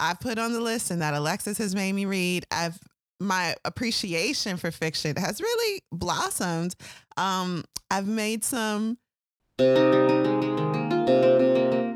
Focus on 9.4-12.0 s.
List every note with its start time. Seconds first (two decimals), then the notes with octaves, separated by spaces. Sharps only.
9.59 C3
9.76 D#4
9.92 G3
10.09 D#4
10.24 G#3
10.42 G#3
10.57 D#3
10.74 A#3
10.91 F4
11.07 C3
11.23 C4
11.39 C3
11.55 A#3
11.72 A#3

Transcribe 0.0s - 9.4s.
I put on the list and that Alexis has made me read, I've my appreciation for fiction has really blossomed. Um, I've made some